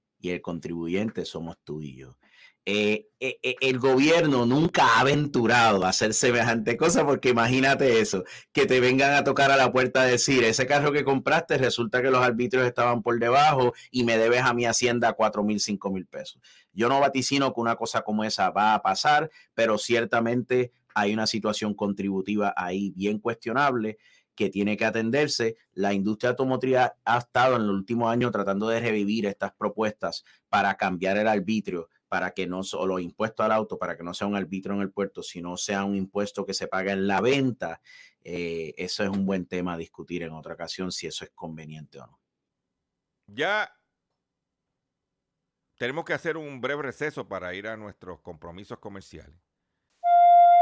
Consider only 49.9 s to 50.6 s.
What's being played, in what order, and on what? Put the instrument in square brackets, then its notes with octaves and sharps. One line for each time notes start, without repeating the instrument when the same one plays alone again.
[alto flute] F5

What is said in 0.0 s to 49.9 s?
Y el contribuyente somos tú y yo. Eh, eh, eh, el gobierno nunca ha aventurado a hacer semejante cosa porque imagínate eso, que te vengan a tocar a la puerta a decir, ese carro que compraste resulta que los arbitrios estaban por debajo y me debes a mi hacienda cuatro mil, cinco mil pesos. Yo no vaticino que una cosa como esa va a pasar, pero ciertamente hay una situación contributiva ahí bien cuestionable que tiene que atenderse. La industria automotriz ha estado en los últimos años tratando de revivir estas propuestas para cambiar el arbitrio, para que no solo impuesto al auto, para que no sea un arbitrio en el puerto, sino sea un impuesto que se paga en la venta. Eh, eso es un buen tema a discutir en otra ocasión, si eso es conveniente o no. Ya tenemos que hacer un breve receso para ir a nuestros compromisos comerciales.